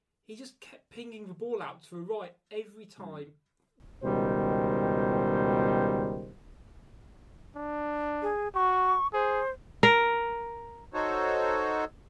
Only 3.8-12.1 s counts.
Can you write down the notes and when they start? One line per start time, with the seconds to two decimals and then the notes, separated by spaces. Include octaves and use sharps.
4.04 C#2 B2 D#3 G3 C5
7.56 D4
8.22 G#4
8.55 F#4 C#6
9.14 G#4 C5
9.83 A#4
10.94 D#4 F#4 A4 C5 C#5